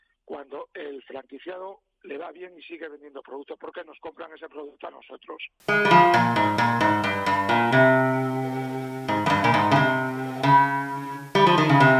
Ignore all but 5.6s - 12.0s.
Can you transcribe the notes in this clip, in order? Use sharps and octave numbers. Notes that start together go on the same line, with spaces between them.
G#3
G3
F3
A#2
G#2
A#2
G#2
G2
G2
A#2
C3
G#2
F2
G2
A#2
G#2
C#3
C3
C#3
G3
F3
D#3
C#3
C3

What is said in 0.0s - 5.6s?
cuando el franquiciado le va bien y sigue vendiendo productos porque nos compran ese producto a nosotros.